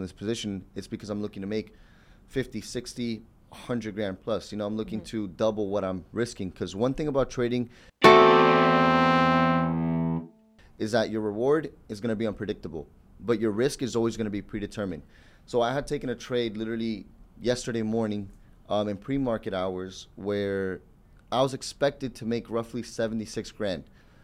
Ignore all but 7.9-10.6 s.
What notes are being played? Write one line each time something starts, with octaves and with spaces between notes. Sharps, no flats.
E2 A3 C4 F#4 A4 D5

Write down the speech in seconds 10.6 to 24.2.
is that your reward is going to be unpredictable, but your risk is always going to be predetermined. So I had taken a trade literally yesterday morning um, in pre-market hours where I was expected to make roughly 76 grand.